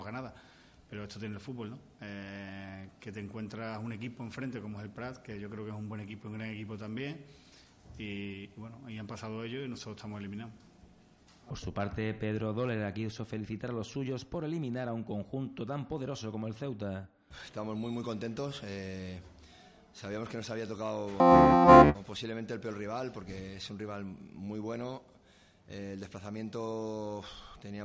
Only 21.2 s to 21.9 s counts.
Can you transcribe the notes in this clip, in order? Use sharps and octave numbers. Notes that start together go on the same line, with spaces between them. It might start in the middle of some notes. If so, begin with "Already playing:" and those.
Already playing: F3 C4
D2
F3
D2 C4 F4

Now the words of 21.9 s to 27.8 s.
posiblemente el peor rival, porque es un rival muy bueno. Eh, el desplazamiento tenía